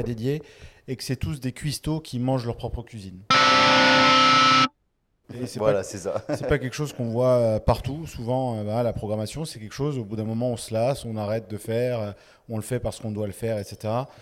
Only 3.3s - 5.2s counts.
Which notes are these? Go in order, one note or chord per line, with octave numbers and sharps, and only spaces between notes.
C4 D4